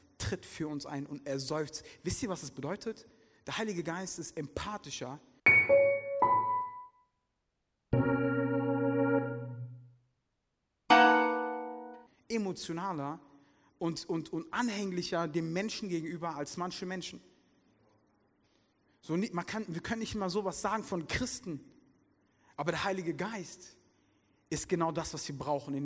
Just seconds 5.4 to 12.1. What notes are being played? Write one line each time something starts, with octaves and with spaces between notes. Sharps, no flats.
C#7
C#5
B5
B2 C4 C#4 A#4
A#3 D#4 B4 F#5 A5 A#5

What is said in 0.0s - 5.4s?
tritt für uns ein und er seufzt. Wisst ihr, was das bedeutet? Der Heilige Geist ist empathischer,